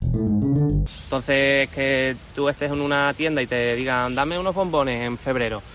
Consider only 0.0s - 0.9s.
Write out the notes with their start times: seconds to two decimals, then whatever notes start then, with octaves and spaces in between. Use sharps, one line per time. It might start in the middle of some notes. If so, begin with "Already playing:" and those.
0.02 E1
0.14 A2
0.27 G#2
0.42 C#3
0.55 D3
0.69 G1